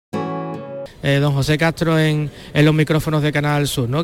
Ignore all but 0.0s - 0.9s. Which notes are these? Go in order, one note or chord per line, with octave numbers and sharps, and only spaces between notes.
E3 A3 C#4 F#4
C#3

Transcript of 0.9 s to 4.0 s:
eh, don José Castro, en, en los micrófonos de Canal Sur, ¿no?